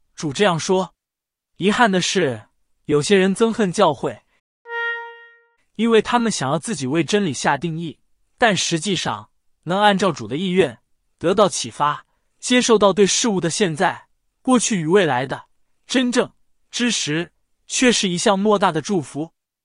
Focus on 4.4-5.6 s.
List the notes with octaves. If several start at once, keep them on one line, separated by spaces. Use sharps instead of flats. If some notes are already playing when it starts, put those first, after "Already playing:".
A#4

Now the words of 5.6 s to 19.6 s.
因为他们想要自己为真理下定义，但实际上能按照主的意愿得到启发，接受到对事物的现在、过去与未来的真正知识，却是一项莫大的祝福。